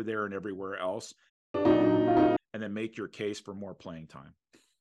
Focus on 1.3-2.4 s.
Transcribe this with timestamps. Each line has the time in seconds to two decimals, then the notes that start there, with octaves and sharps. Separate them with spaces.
1.54 D4
1.65 A#2 F#3 D#4
2.07 F4
2.17 D#4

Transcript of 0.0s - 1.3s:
there, and everywhere else